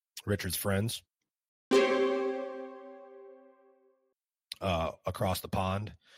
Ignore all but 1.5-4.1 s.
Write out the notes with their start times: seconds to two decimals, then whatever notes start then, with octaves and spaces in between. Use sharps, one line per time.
1.71 C4 G4 C5 C#5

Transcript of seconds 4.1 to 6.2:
uh, across the pond,